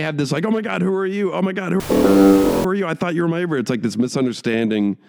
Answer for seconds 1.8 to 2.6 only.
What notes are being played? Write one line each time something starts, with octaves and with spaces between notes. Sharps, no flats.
D#1
G2
F1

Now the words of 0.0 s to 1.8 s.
have this like oh my god who are you? Oh my god who